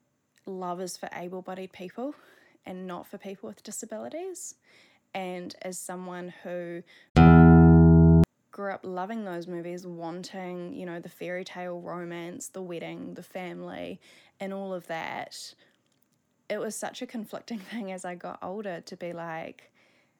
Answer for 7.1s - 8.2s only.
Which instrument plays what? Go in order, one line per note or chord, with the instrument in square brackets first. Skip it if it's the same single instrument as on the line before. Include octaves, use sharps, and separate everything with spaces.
[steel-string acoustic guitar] E2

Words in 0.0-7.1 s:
love is for able bodied people and not for people with disabilities. And as someone who